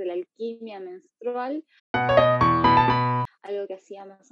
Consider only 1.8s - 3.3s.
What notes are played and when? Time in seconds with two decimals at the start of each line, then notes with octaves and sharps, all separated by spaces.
1.94 B2 F#5
2.09 C#5
2.17 B2 D#5
2.41 E2 C#6
2.64 B2 B5
2.77 A5
2.88 B2 B5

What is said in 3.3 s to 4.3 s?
algo que hacíamos